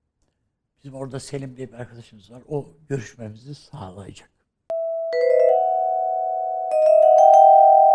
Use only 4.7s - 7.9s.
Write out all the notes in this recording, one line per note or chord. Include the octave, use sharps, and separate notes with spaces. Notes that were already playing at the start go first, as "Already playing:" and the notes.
Already playing: E5
B4
C5
D#5
E5
F#5
D#5
D#5
E5
F#5
G5
G5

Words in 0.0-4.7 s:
Bizim orada Selim diye bir arkadaşımız var. O görüşmemizi sağlayacak.